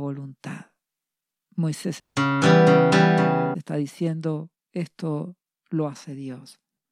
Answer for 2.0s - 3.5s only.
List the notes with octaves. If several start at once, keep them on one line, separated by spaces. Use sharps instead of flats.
C#3
E3 G3 B3
C#3
E3 G3 B3
C#3